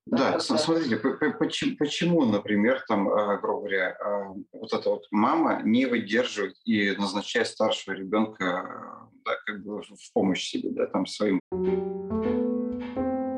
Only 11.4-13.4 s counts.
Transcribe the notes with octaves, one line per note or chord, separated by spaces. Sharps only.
F#3
G3
A3
B3
C4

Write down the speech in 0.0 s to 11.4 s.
Да, да смотрите, почему, почему, например, там, а, грубо говоря, а, вот эта вот мама не выдерживает и назначает старшего ребенка да, как бы в помощь себе, да, там, своим